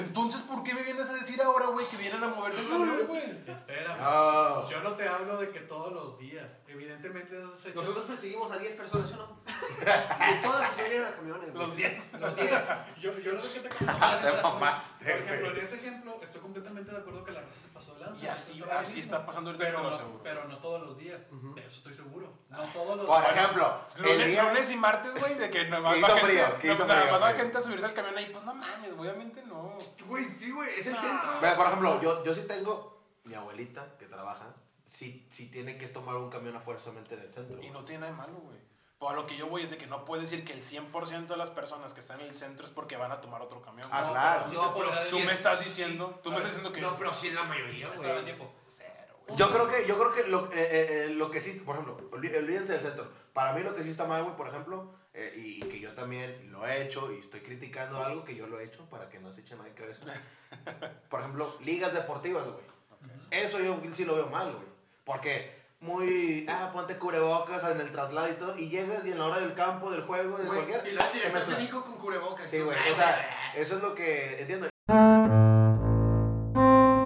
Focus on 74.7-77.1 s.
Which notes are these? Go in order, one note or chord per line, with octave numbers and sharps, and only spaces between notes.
A3
A2
A1
C4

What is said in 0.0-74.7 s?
Entonces, ¿por qué me vienes a decir ahora, güey, que vienen a moverse el camión, güey? Espérame. No. Yo no te hablo de que todos los días. Evidentemente esas fechas. Nosotros perseguimos a 10 personas, ¿sí o no? y todas se subieron a camiones. Los 10. Los 10. Yo, yo lo que te comentaba. Te mamaste, Por ejemplo, en ese ejemplo, estoy completamente de acuerdo que la raza se pasó de lanza. Y así- así está pasando ahorita, pero no, pero no todos los días. De eso estoy seguro. No todos los Por días. ejemplo, el Lunes, día... lunes y martes, güey, de que nada más Que va hizo gente, frío, que hizo nada frío, más va gente a subirse al camión ahí, pues no mames, güey, obviamente no. Güey, sí, güey, es el Ah. centro. Mira, por ejemplo, yo, yo sí tengo mi abuelita que trabaja, sí, sí tiene que tomar un camión a fuerzamente en el centro. Y no tiene nada de malo, güey. Pero a lo que yo voy es de que no puedes decir que el 100% de las personas que están en el centro es porque van a tomar otro camión. Ah, güey. claro. pero sí No, pero Tú me estás sí. diciendo, tú me A estás ver, diciendo que No, es pero sí la mayoría, güey. tiempo. cero, güey. Yo creo que, yo creo que lo, eh, eh, eh, lo que sí, por ejemplo, olví- olvídense del centro. Para mí lo que sí está mal, güey, por ejemplo, eh, y, que yo también lo he hecho y estoy criticando algo que yo lo he hecho para que no se echen nada de cabeza. Por ejemplo, ligas deportivas, güey. Eso yo sí lo veo mal, güey. Porque muy, ah, ponte cubrebocas en el traslado y todo, y llegas y en la hora del campo, del juego, de Güey, cualquier... y la director técnico con cubrebocas. Sí, güey, o sea, eso es lo que entiendo.